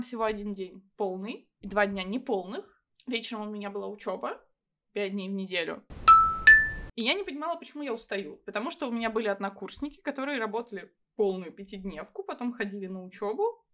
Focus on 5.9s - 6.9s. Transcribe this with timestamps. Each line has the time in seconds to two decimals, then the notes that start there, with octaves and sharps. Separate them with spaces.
6.08 E6
6.47 A6